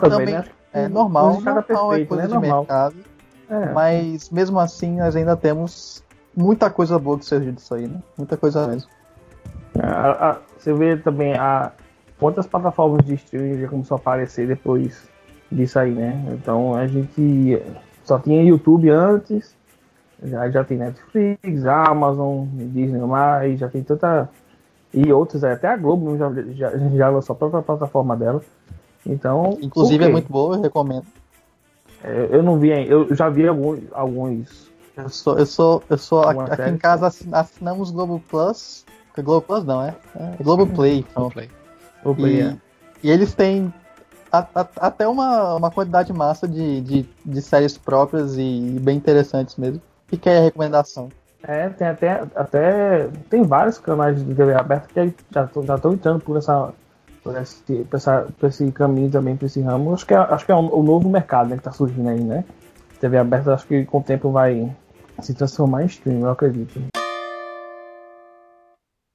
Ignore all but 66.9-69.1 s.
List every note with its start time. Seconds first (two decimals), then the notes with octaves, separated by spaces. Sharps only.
66.95 F4 D5 D#5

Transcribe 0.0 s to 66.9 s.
também, também né? É normal, normal perfeito, é coisa né? de normal. mercado. É. Mas mesmo assim nós ainda temos muita coisa boa que surgiu disso aí, né? Muita coisa mesmo. A, a, você vê também a quantas plataformas de streaming já começou a aparecer depois disso aí, né? Então a gente só tinha YouTube antes, já, já tem Netflix, Amazon, Disney, mais, já tem tanta. E outros, até a Globo já, já, já lançou a própria plataforma dela. Então. Inclusive é muito boa, eu recomendo. É, eu não vi eu já vi alguns. alguns eu sou, eu sou, eu sou aqui, aqui em casa assinamos Globo Plus. Globo Plus não, é? é Globo Play. Então. Globo Play. Globo Play, e, é. E eles têm a, a, até uma, uma quantidade massa de, de, de séries próprias e bem interessantes mesmo. Fica aí a recomendação. É, tem até, até tem vários canais de TV aberta que já estão entrando por essa por esse, por essa, por esse caminho também, por esse ramo. Acho que é, acho que é o novo mercado né, que está surgindo aí, né? TV aberta, acho que com o tempo vai se transformar em stream, eu acredito.